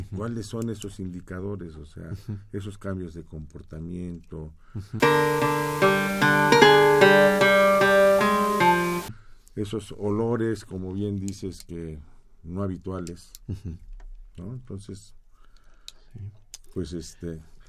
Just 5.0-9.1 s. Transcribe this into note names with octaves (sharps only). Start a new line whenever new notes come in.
D3 A#4
D3
G3
D3
A#4
D3 G#4
G3
G3
G3
G#3
F3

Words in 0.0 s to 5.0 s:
¿Cuáles son esos indicadores? O sea, esos cambios de comportamiento,